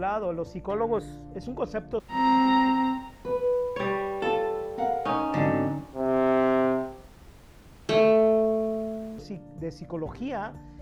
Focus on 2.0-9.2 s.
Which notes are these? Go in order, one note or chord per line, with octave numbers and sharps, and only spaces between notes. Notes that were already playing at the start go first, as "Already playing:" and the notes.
C4 A#5
B4
G3 C#5
F4 A4
A#4 F5 F#5
C#4 D#4
G#2 D3 F#3 C4
C3
A3